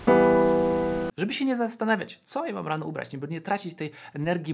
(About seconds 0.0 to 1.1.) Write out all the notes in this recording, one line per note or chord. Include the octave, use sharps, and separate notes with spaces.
E3 G3 B3